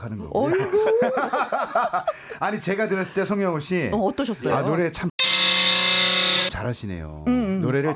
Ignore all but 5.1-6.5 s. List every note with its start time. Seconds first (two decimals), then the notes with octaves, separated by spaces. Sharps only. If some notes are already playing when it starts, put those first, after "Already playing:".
5.20 F#3 C5